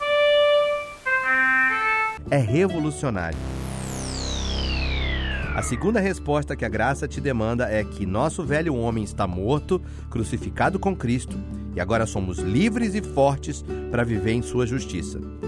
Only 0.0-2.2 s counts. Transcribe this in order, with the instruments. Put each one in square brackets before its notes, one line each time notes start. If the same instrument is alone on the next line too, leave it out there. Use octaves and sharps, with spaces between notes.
[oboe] D5
C5
C4
A4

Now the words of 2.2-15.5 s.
É revolucionário. A segunda resposta que a graça te demanda é que nosso velho homem está morto, crucificado com Cristo e agora somos livres e fortes para viver em sua justiça.